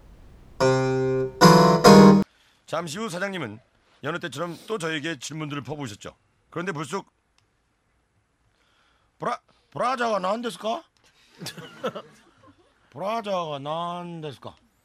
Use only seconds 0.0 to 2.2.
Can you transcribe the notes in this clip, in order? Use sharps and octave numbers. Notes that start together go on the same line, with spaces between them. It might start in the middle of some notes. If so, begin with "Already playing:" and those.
C3
D3 E3 F#3 E4 F4
C#2 G2 D#3 F4 G#5 C#6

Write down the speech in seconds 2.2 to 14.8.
잠시 후 사장님은 여느 때처럼 또 저에게 질문들을 퍼부으셨죠. 그런데 불쑥 브라 브라자가 난데스까? 브라자가 난데스까?